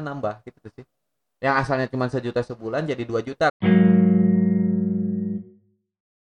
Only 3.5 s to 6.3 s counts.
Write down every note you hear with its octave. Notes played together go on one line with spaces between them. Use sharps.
G#2 F#3 A3 A#3